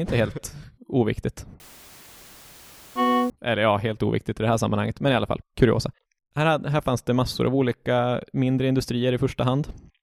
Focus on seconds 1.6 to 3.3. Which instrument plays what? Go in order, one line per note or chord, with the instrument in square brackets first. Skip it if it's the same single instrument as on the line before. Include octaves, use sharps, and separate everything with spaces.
[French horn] B3 [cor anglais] F#4